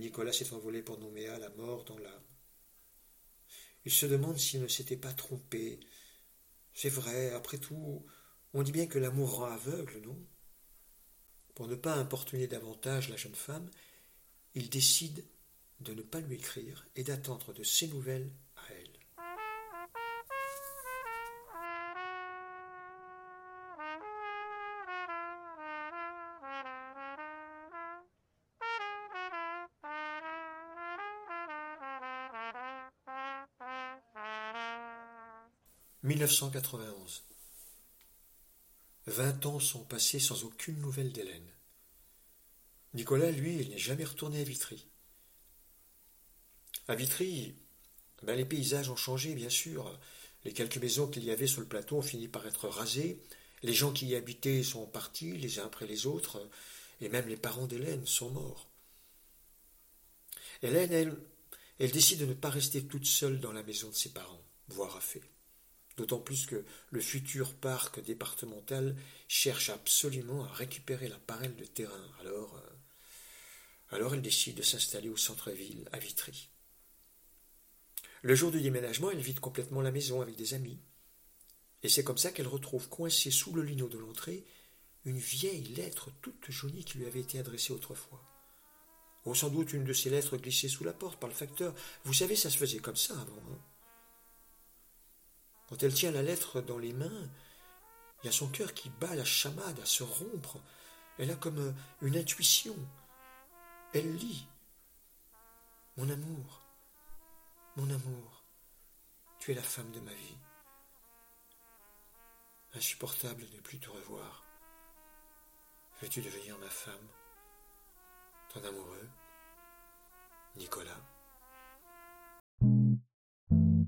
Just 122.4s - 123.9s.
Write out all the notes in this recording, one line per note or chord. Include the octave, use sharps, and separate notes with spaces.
B2 G#3 C#4
F#2 E3 A3